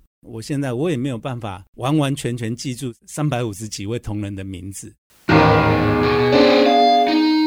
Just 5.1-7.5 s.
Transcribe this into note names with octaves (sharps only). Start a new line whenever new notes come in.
A1 D#2 G#2 D#3 A#4 B4
B3 G#4
B2
C#4 D4 C5
F5
D#4